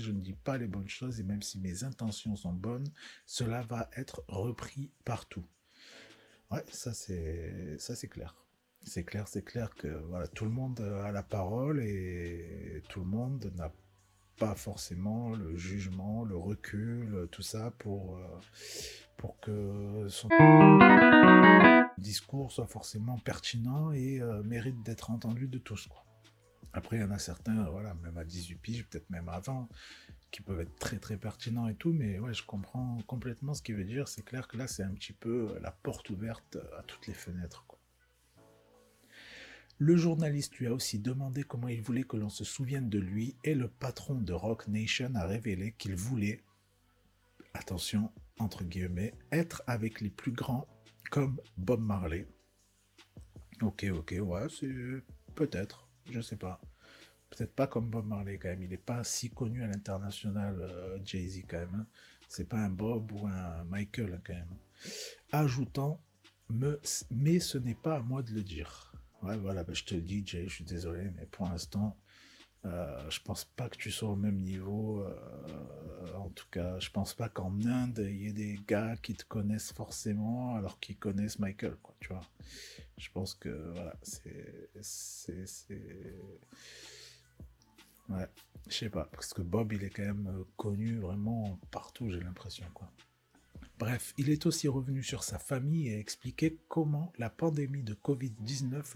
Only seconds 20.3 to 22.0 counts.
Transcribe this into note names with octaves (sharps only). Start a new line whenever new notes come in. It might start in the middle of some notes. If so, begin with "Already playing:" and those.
Already playing: E4
D#3
G3
B3 F4
D#4
B3 E4
D#4
F#3 D#4
G#3 D#4
F4
B3 E4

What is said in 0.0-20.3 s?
je ne dis pas les bonnes choses et même si mes intentions sont bonnes, cela va être repris partout. Ouais, ça c'est ça c'est clair. C'est clair, c'est clair que voilà, tout le monde a la parole et tout le monde n'a pas forcément le jugement, le recul, tout ça pour, euh, pour que son